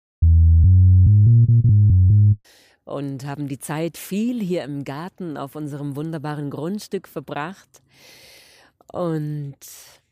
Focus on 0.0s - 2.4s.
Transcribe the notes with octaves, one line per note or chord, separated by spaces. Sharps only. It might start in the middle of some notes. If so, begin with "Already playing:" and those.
E2
F#2
G#2
A#2
A#2
A#2
G#2
F#2
G#2